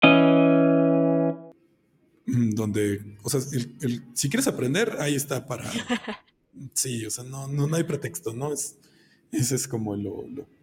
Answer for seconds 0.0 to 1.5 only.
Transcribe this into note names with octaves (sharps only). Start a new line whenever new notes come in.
E3 C#4 D#5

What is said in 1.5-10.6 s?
mm, donde, o sea, si quieres aprender, ahí está para... sí, o sea, no, no, hay pretexto, ¿no? Es, ese es como lo...